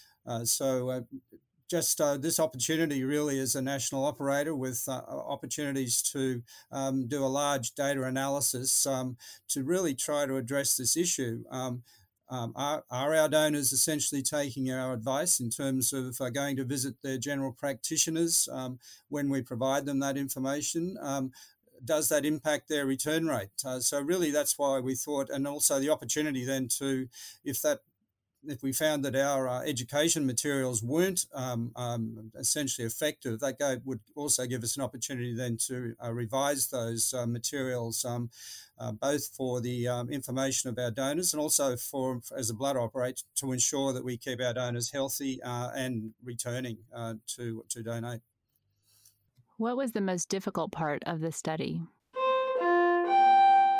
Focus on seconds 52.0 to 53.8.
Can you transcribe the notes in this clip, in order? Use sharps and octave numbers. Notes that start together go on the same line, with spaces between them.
C5
F4
G5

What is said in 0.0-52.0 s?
Uh, so uh, just uh, this opportunity really is a national operator with opportunities to um, do a large data analysis um, to really try to address this issue. Um, um are, are, our donors essentially taking our advice in terms of uh, going to visit their general practitioners um, when we provide them that information? Um, does that impact their return rate? Uh, so really, that's why we thought, and also the opportunity then to, if that if we found that our uh, education materials weren't um, um, essentially effective, that go, would also give us an opportunity then to uh, revise those uh, materials, um, uh, both for the um, information of our donors and also for, as a blood operator, to ensure that we keep our donors healthy uh, and returning uh, to to donate. What was the most difficult part of the study